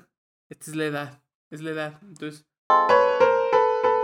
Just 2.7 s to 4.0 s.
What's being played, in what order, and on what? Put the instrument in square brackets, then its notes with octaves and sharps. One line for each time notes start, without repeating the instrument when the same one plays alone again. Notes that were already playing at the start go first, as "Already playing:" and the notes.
Already playing: [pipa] G#3 C4 F4 A4
[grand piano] B4 C#5
A#4 C5
A4 B4
A4 B4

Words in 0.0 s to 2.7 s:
esta es la edad, es la edad. Entonces,